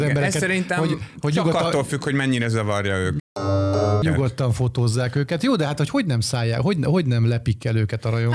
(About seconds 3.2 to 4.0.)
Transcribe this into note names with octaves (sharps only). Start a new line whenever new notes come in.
G2
G#2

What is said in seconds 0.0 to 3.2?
Igen, embereket, Ez szerintem hogy, hogy csak nyugodtan, attól függ, hogy mennyire zavarja őket.